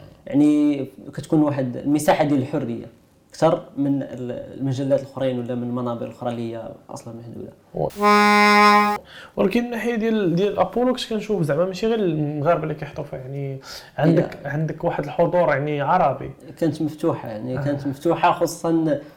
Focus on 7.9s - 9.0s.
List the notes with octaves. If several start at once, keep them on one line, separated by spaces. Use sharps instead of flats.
G#3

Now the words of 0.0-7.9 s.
يعني كتكون واحد المساحة ديال الحرية أكثر من ال- المجلات الأخرين ولا من المنابر الأخرى اللي هي أصلا محدودة.